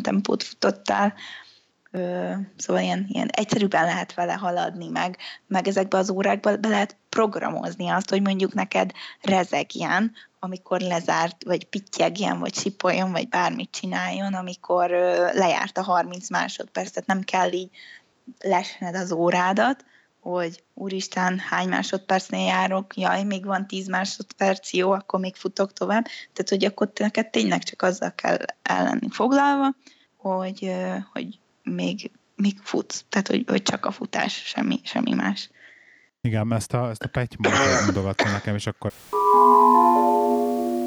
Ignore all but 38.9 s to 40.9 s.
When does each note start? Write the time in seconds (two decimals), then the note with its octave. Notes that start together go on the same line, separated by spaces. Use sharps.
39.13 G#4 B5 D6
39.27 C6
39.33 B3 G#5 B5
39.54 B3 A5 C6
39.74 F4 F5 A5
39.95 G#4 D5 F5
40.15 B3
40.37 B3
40.57 F4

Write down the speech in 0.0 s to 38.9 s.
tempót futottál, szóval ilyen, ilyen egyszerűbben lehet vele haladni, meg, meg ezekbe az órákba be lehet programozni azt, hogy mondjuk neked rezegjen, amikor lezárt, vagy pittyegjen, vagy sipoljon, vagy bármit csináljon, amikor lejárt a 30 másodperc, tehát nem kell így lesned az órádat, hogy úristen, hány másodpercnél járok, jaj, még van 10 másodperc, jó, akkor még futok tovább. Tehát, hogy akkor neked tényleg csak azzal kell ellenni foglalva, hogy, hogy még, még futsz. Tehát, hogy, hogy csak a futás, semmi, semmi más. Igen, ezt a, ezt a Petty mondogatta nekem, és akkor